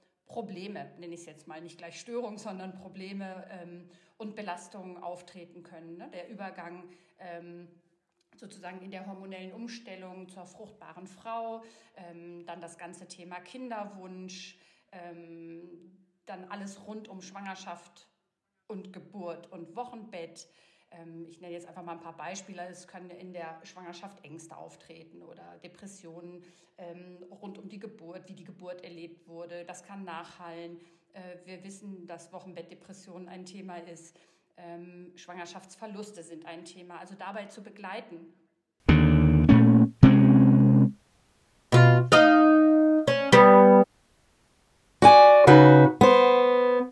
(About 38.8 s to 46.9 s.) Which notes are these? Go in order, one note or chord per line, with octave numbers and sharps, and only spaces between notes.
D#2 D3
A#2 A3 C#4
C3 G#3 C4 C#4
B2 F4
D#4 D#5 F5
C#4
G3 B3
F#4 D5 G#5
C#3 D#4 F#4 B4
B3 C5